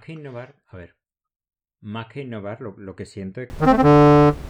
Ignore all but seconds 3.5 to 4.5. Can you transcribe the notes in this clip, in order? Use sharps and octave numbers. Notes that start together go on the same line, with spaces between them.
D#3
C4
A3
C4
D3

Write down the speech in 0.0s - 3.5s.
que innovar, a ver, más que innovar, lo, que siento es